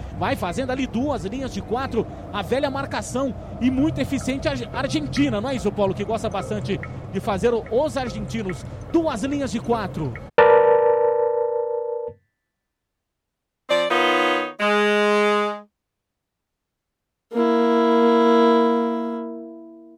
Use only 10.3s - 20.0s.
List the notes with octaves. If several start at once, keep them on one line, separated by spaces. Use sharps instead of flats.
A#4 B4 D5 A5
F3 C4 D5
D#3 B3 D#4 F4 C#5
G#3
A#3 E4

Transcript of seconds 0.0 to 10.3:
Vai fazendo ali duas linhas de quatro, a velha marcação e muito eficiente a Argentina, não é isso, Paulo, que gosta bastante de fazer os argentinos duas linhas de quatro.